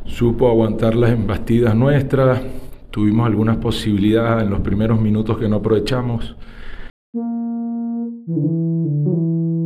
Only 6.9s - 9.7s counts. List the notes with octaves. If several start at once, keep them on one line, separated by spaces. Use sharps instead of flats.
A#3
E3
D3
E3
D3
F#3
E3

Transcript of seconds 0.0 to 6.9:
supo aguantar las embastidas nuestras. Tuvimos algunas posibilidades en los primeros minutos que no aprovechamos.